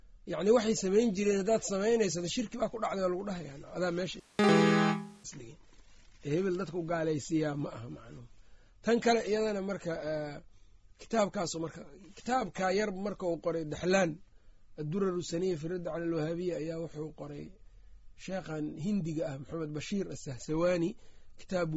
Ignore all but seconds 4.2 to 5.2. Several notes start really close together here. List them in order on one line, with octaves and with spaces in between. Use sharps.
G#3 G4 E3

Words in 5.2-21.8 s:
isligay hebel dadku gaalaysiiyaa ma aha macluum tan kale iyadana marka kitaabkaasu marka kitaabkaa yar marka uu qoray daxlaan addurar usaniya fi cala alwahaabiya ayaa wuxuu qoray sheekhan hindiga ah maxamed bashiir asahsawaani kitaab